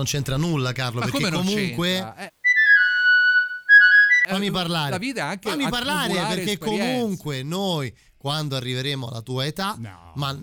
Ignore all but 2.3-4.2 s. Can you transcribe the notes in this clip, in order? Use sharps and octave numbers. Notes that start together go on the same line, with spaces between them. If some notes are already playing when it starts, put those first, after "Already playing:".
B6
A6
G#6
F#6
G#6
F#6
G#6
B6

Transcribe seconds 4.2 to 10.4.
Eh, fammi parlare. la vita anche fammi parlare perché comunque noi quando arriveremo alla tua età, ma,